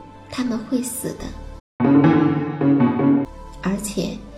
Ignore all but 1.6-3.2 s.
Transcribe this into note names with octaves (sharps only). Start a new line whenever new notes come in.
B2
C#3
D3
E3
D3
C#3
B2
C#3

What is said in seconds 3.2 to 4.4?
而且